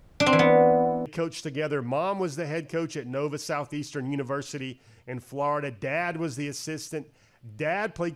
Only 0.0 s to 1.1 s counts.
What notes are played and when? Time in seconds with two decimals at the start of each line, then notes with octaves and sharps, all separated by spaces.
0.20 D4
0.26 C4
0.33 E3
0.39 B3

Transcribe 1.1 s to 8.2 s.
coached together. Mom was the head coach at Nova Southeastern University in Florida. Dad was the assistant. Dad played